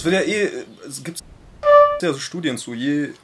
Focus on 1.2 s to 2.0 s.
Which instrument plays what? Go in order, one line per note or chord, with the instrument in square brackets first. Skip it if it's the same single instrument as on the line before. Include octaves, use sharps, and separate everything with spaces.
[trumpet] D5